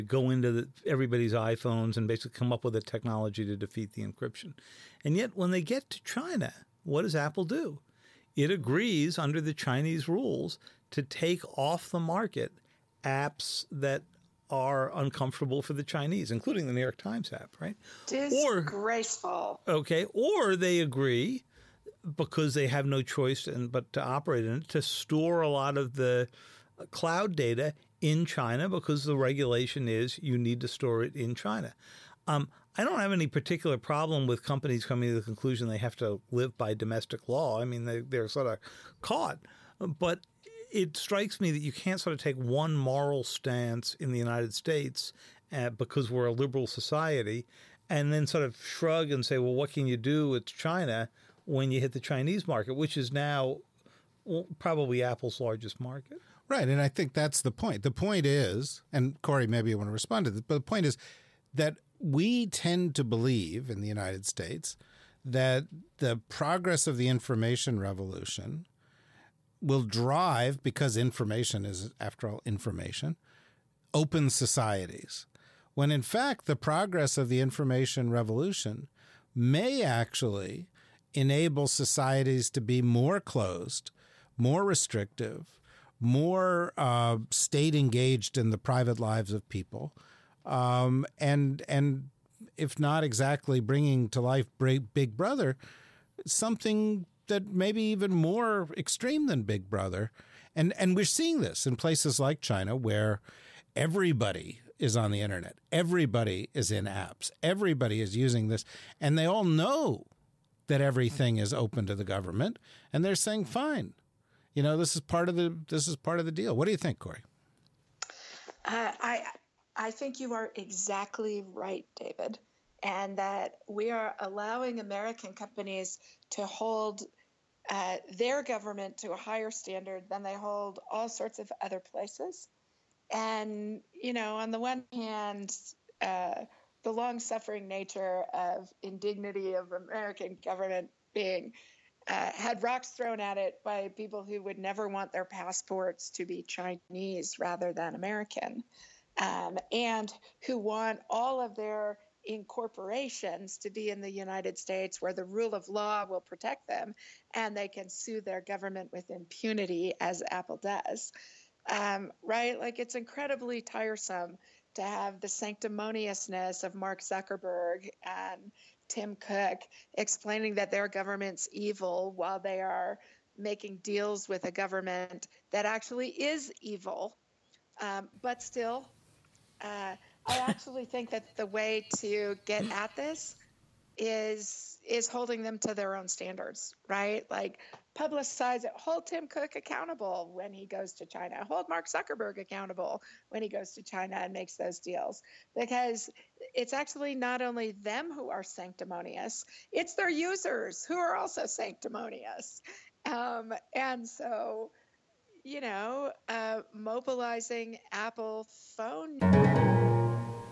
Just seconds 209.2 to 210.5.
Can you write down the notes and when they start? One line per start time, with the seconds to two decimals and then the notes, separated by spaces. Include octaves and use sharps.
209.21 F#2
209.33 C#3
209.44 C3
209.56 A#2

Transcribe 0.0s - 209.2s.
go into the, everybody's iPhones and basically come up with a technology to defeat the encryption. And yet, when they get to China, what does Apple do? It agrees under the Chinese rules to take off the market apps that are uncomfortable for the Chinese, including the New York Times app, right? Or Disgraceful. Okay, or they agree because they have no choice and but to operate in it to store a lot of the cloud data in China because the regulation is you need to store it in China. Um, I don't have any particular problem with companies coming to the conclusion they have to live by domestic law. I mean, they, they're sort of caught, but it strikes me that you can't sort of take one moral stance in the United States uh, because we're a liberal society and then sort of shrug and say, well, what can you do with China when you hit the Chinese market, which is now probably Apple's largest market? Right. And I think that's the point. The point is, and Kori, maybe you want to respond to this, but the point is that we tend to believe in the United States that the progress of the information revolution will drive, because information is, after all, information, open societies. When in fact, the progress of the information revolution may actually enable societies to be more closed, more restrictive, more uh, state engaged in the private lives of people, um, and and if not exactly bringing to life Big Brother, something that maybe even more extreme than Big Brother, and and we're seeing this in places like China where everybody is on the internet, everybody is in apps, everybody is using this, and they all know that everything is open to the government, and they're saying fine. You know, this is part of the this is part of the deal. What do you think, Kori? Uh, I I think you are exactly right, David, and that we are allowing American companies to hold uh, their government to a higher standard than they hold all sorts of other places. And you know, on the one hand, uh, the long-suffering nature of indignity of American government being uh, had rocks thrown at it by people who would never want their passports to be Chinese rather than American, um, and who want all of their incorporations to be in the United States where the rule of law will protect them and they can sue their government with impunity, as Apple does. Um, right? Like it's incredibly tiresome to have the sanctimoniousness of Mark Zuckerberg and Tim Cook explaining that their government's evil while they are making deals with a government that actually is evil. Um, but still, uh, I actually think that the way to get at this is is holding them to their own standards, right? Like publicize it, hold Tim Cook accountable when he goes to China, hold Mark Zuckerberg accountable when he goes to China and makes those deals. Because it's actually not only them who are sanctimonious, it's their users who are also sanctimonious. Um, and so, you know, uh, mobilizing Apple phone